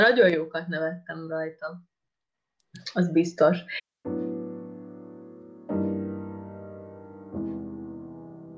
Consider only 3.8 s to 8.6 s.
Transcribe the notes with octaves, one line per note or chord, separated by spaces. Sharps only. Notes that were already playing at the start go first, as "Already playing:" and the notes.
A2 F#3 B3 D4
G2 E3 G3 A#3 D#4
E2 C3 E3 G#3